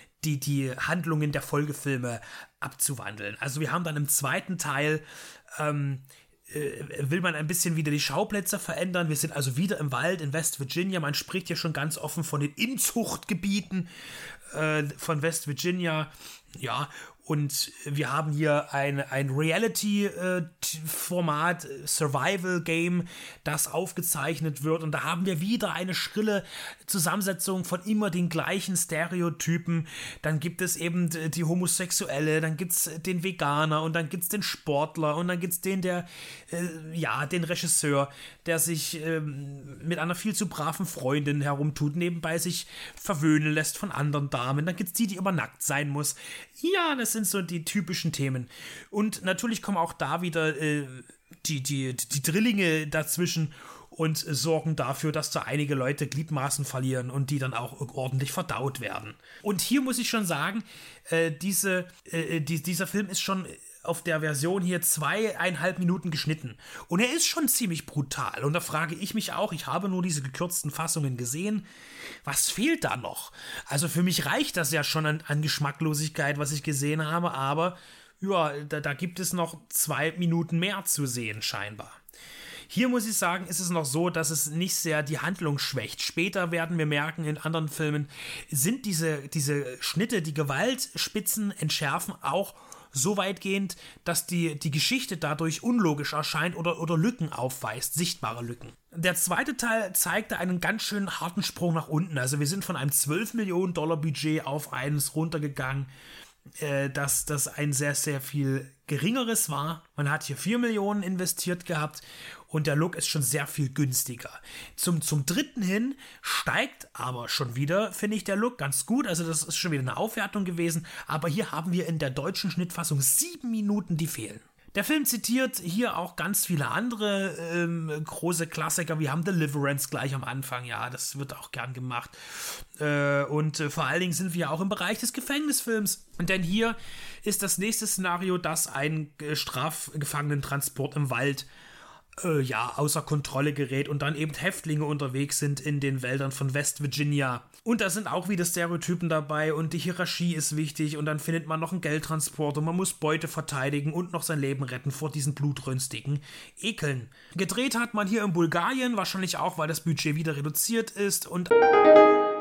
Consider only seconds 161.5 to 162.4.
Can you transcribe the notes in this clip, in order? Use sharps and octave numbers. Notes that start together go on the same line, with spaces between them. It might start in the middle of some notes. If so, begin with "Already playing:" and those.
A#4
G5
G#4
D#4
G#4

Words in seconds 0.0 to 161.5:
die, die Handlungen der Folgefilme abzuwandeln. Also wir haben dann im zweiten Teil ähm, äh, will man ein bisschen wieder die Schauplätze verändern. Wir sind also wieder im Wald in West Virginia. Man spricht ja schon ganz offen von den Inzuchtgebieten äh, von West Virginia. Ja, und wir haben hier ein, ein Reality-Format, äh, Survival-Game, das aufgezeichnet wird. Und da haben wir wieder eine schrille Zusammensetzung von immer den gleichen Stereotypen. Dann gibt es eben die Homosexuelle, dann gibt es den Veganer und dann gibt es den Sportler und dann gibt es den, der, äh, ja, den Regisseur, der sich äh, mit einer viel zu braven Freundin herumtut, nebenbei sich verwöhnen lässt von anderen Damen. Dann gibt es die, die immer nackt sein muss. Ja, das sind so die typischen Themen. Und natürlich kommen auch da wieder äh, die, die, die Drillinge dazwischen und sorgen dafür, dass da einige Leute Gliedmaßen verlieren und die dann auch ordentlich verdaut werden. Und hier muss ich schon sagen, äh, diese, äh, die, dieser Film ist schon auf der Version hier zweieinhalb Minuten geschnitten. Und er ist schon ziemlich brutal. Und da frage ich mich auch, ich habe nur diese gekürzten Fassungen gesehen, was fehlt da noch? Also für mich reicht das ja schon an, an Geschmacklosigkeit, was ich gesehen habe, aber ja, da, da gibt es noch zwei Minuten mehr zu sehen, scheinbar. Hier muss ich sagen, ist es noch so, dass es nicht sehr die Handlung schwächt. Später werden wir merken, in anderen Filmen sind diese, diese Schnitte, die Gewaltspitzen entschärfen, auch so weitgehend, dass die, die Geschichte dadurch unlogisch erscheint oder, oder Lücken aufweist, sichtbare Lücken. Der zweite Teil zeigte einen ganz schön harten Sprung nach unten. Also wir sind von einem 12 Millionen Dollar Budget auf eines runtergegangen äh, dass das ein sehr, sehr viel geringeres war. Man hat hier 4 Millionen investiert gehabt und der Look ist schon sehr viel günstiger. Zum, zum dritten hin steigt aber schon wieder, finde ich, der Look ganz gut. Also das ist schon wieder eine Aufwertung gewesen. Aber hier haben wir in der deutschen Schnittfassung sieben Minuten, die fehlen. Der Film zitiert hier auch ganz viele andere ähm, große Klassiker. Wir haben Deliverance gleich am Anfang, ja, das wird auch gern gemacht. Äh, und äh, vor allen Dingen sind wir auch im Bereich des Gefängnisfilms. Denn hier ist das nächste Szenario, dass ein äh, Strafgefangenentransport im Wald äh, ja, außer Kontrolle gerät und dann eben Häftlinge unterwegs sind in den Wäldern von West Virginia. Und da sind auch wieder Stereotypen dabei und die Hierarchie ist wichtig und dann findet man noch einen Geldtransport und man muss Beute verteidigen und noch sein Leben retten vor diesen blutrünstigen Ekeln. Gedreht hat man hier in Bulgarien, wahrscheinlich auch, weil das Budget wieder reduziert ist und